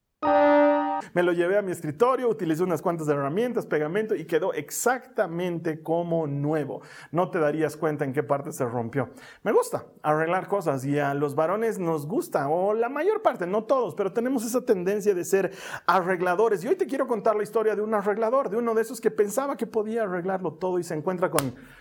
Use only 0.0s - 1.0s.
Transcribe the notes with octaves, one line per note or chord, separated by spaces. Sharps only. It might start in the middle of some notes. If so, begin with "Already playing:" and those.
D4 G5 A#5 D#6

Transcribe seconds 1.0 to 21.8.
Me lo llevé a mi escritorio, utilicé unas cuantas herramientas, pegamento y quedó exactamente como nuevo. No te darías cuenta en qué parte se rompió. Me gusta arreglar cosas y a los varones nos gusta, o la mayor parte, no todos, pero tenemos esa tendencia de ser arregladores. Y hoy te quiero contar la historia de un arreglador, de uno de esos que pensaba que podía arreglarlo todo y se encuentra con